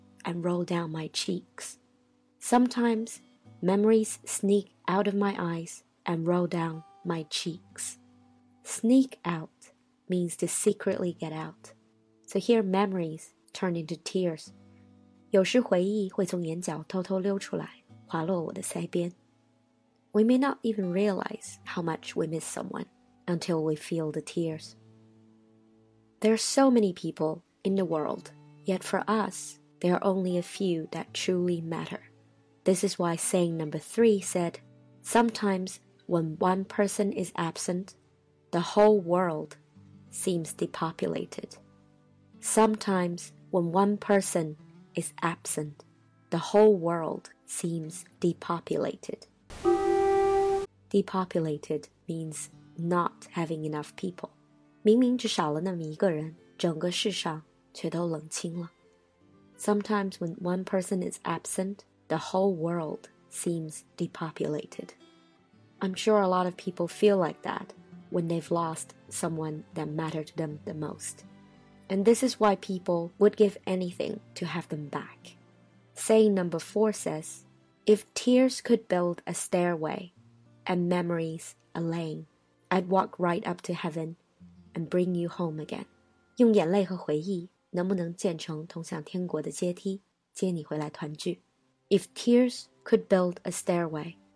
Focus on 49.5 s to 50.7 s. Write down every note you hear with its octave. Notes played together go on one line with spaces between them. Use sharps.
F4 G4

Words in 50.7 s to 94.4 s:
Depopulated means not having enough people. 明明只少了那么一个人，整个世上却都冷清了。Sometimes when one person is absent, the whole world seems depopulated. I'm sure a lot of people feel like that when they've lost someone that mattered to them the most. And this is why people would give anything to have them back. Saying number four says, If tears could build a stairway and memories a lane, I'd walk right up to heaven and bring you home again. 用眼泪和回忆能不能建成通向天国的阶梯，接你回来团聚？If tears could build a stairway